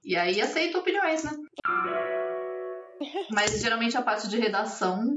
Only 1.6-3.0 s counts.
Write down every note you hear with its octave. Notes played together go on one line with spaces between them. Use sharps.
F#3 F4 D6 E6 F6
F#4 B4 C#5 D5 E5